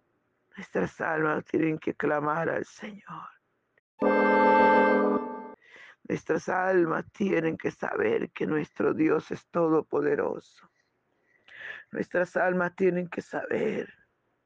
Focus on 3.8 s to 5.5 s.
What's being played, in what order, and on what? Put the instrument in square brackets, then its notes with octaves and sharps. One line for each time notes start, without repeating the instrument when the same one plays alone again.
[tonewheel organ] G#3 B3 D4 [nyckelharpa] A4 A5 [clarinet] C5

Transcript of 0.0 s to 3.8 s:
Nuestras almas tienen que clamar al Señor.